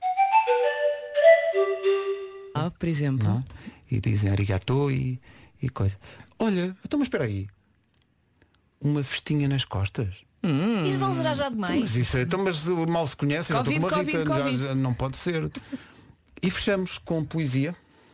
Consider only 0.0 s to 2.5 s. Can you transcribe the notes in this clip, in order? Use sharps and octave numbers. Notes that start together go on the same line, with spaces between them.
F#5
G5
A5
B4
D5
D5
E5
G4
G4